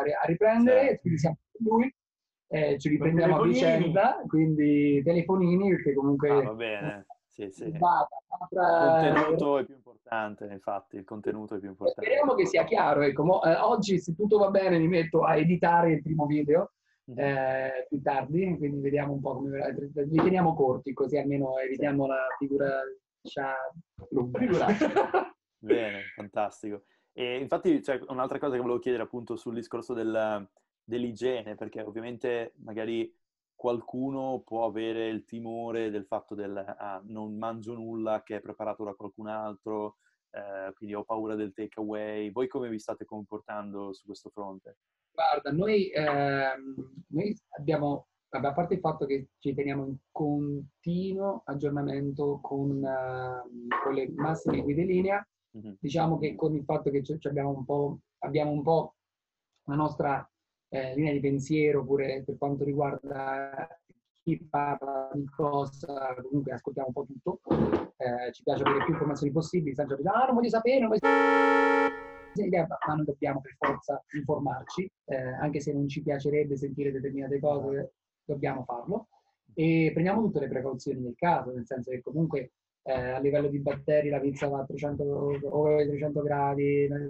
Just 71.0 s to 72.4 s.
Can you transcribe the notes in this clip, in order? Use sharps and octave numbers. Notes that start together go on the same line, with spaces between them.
C#4 A4 A#4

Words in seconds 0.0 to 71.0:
a riprendere, certo. quindi siamo lui. Eh, ci riprendiamo a vicenda, quindi telefonini perché comunque... Ah, va bene, sì, sì. Data, il contenuto è più importante, infatti, il contenuto è più importante. Speriamo che sia chiaro, ecco, mo, eh, oggi se tutto va bene mi metto a editare il primo video, Mhm. eh, più tardi, quindi vediamo un po' come verrà. Li teniamo corti, così almeno evitiamo la figura lunga. Bene, fantastico. E infatti c'è un'altra cosa che volevo chiedere appunto sul discorso del, dell'igiene, perché ovviamente magari qualcuno può avere il timore del fatto del ah, non mangio nulla che è preparato da qualcun altro, eh, quindi ho paura del takeaway. Voi come vi state comportando su questo fronte? Guarda, noi, ehm, noi abbiamo, a parte il fatto che ci teniamo in continuo aggiornamento con, uh, con le massime guide linea, mm-hmm. diciamo che con il fatto che abbiamo un po', abbiamo un po' la nostra eh, linea di pensiero pure per quanto riguarda chi parla di cosa, comunque ascoltiamo un po' tutto, eh, ci piace avere più informazioni possibili, senza dire, ah non voglio sapere, non voglio